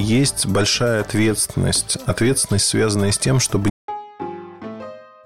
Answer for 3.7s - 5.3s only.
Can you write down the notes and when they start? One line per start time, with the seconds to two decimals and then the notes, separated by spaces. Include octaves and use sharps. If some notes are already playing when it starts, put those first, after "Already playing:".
3.88 G#4 G#5
4.20 G2 F3 G#5
4.62 A2 A3
4.80 C5 D#5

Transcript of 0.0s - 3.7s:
есть большая ответственность. Ответственность, связанная с тем, чтобы